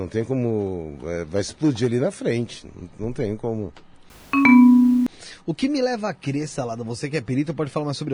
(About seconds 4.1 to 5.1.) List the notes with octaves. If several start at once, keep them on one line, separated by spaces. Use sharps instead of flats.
C#4
B3